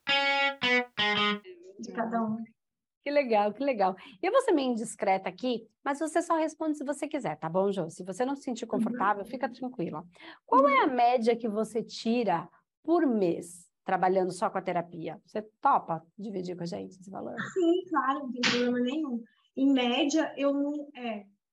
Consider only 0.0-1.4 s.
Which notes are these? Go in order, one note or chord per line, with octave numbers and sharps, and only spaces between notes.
C#4
B3
G#3
G#3